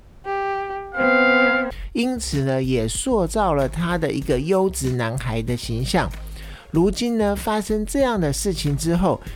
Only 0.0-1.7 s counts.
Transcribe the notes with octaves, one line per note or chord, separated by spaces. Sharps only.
G4
B3 C4 F5